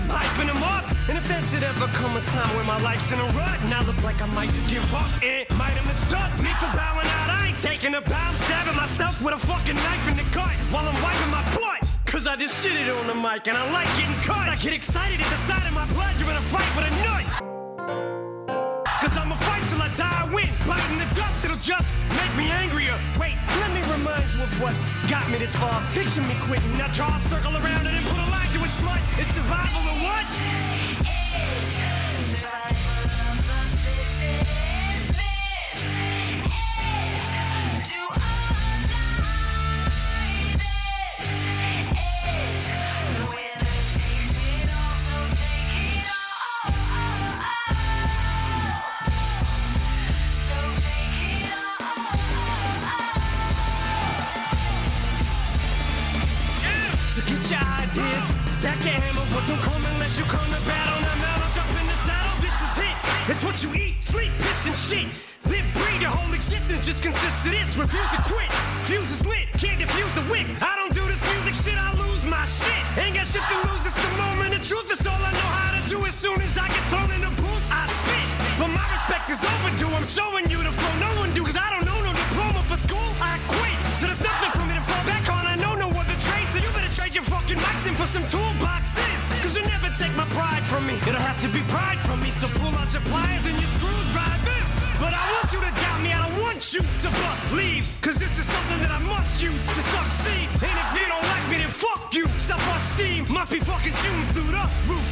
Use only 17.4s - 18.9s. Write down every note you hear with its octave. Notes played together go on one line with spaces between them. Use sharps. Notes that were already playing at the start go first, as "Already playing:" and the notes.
Already playing: C3 G3 A#3
F4
A#2 F3 A#3 D4
D3 A#3 C4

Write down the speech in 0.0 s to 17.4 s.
I'm hyping them up. And if there should ever come a time where my life's in a rut, now look like I might just give up. And might have mistook me for bowing out. I ain't taking a bow. I'm stabbing myself with a fucking knife in the gut while I'm wiping my butt. Cause I just shit it on the mic and I like getting cut. I get excited at the sight of my pleasure in a fight with a nut.